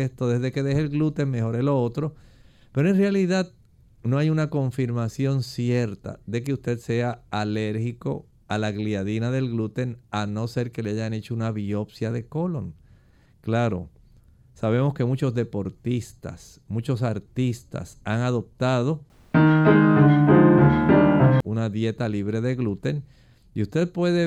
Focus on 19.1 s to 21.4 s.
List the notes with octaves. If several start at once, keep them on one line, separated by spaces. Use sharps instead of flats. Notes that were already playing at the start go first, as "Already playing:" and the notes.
D#3
G#3 D#4
D3
F3 G#3 D#4
D#2
D#3 G3 D4
C3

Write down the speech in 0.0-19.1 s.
esto, desde que dejé el gluten mejoré lo otro. Pero en realidad no hay una confirmación cierta de que usted sea alérgico a la gliadina del gluten a no ser que le hayan hecho una biopsia de colon. Claro, sabemos que muchos deportistas, muchos artistas han adoptado